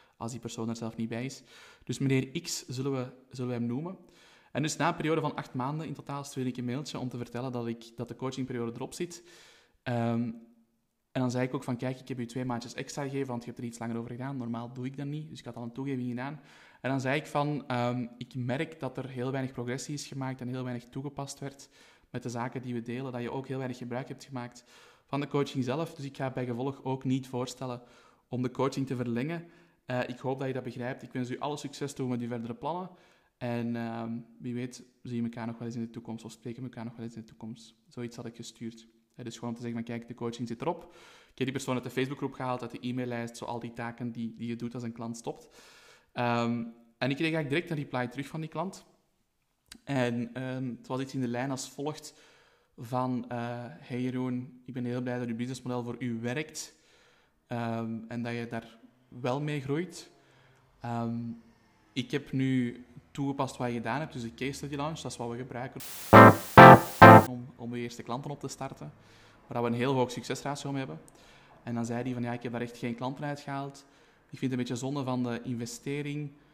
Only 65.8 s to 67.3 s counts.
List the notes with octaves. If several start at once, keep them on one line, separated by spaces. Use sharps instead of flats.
A2 G3 C4
C3 F3 A3 E4 G4
A2 F3 C4